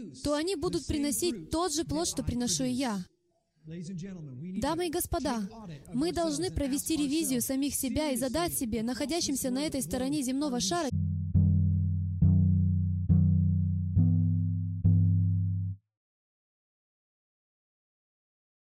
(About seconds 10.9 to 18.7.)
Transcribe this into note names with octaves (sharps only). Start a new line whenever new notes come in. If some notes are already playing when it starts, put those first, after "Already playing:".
Already playing: F#2 D#3 G3
F#2 D#3 G3
F#2 D#3 F#3
F#2 D#3 F#3
G2 E3 B3
G2 E3 B3